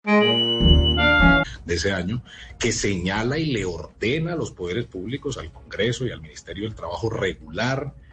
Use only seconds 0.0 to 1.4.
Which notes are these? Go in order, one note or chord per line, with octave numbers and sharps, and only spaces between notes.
G#3 D7
A#2 F#7
D#2 C#3
D4 F5
E3 C#4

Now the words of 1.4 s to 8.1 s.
de ese año, que señala y le ordena a los poderes públicos, al Congreso y al Ministerio del Trabajo regular